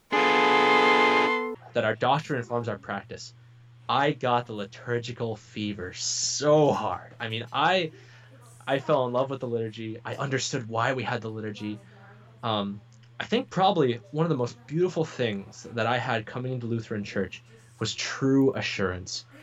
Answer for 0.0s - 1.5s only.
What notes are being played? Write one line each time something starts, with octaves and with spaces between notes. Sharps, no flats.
B3 D4 F4 G#4 A4 C6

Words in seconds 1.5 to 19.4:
that our doctrine informs our practice, I got the liturgical fever so hard. I mean, I I fell in love with the liturgy. I understood why we had the liturgy. Um, I think probably one of the most beautiful things that I had coming into Lutheran Church was true assurance,